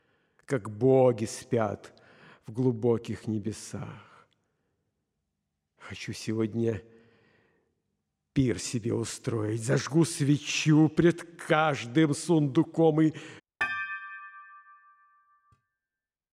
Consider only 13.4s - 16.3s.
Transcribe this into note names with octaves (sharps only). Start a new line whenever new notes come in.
D6 G6 A6 D7 D#7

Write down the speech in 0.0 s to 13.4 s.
как боги спят в глубоких небесах. Хочу сегодня пир себе устроить, зажгу свечу пред каждым сундуком и